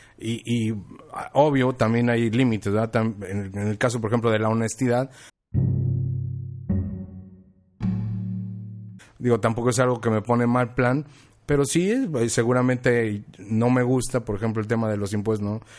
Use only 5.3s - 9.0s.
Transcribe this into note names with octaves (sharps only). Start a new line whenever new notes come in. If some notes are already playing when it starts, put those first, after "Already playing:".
G2 C3 F3
F#2 F#3
A2 F#3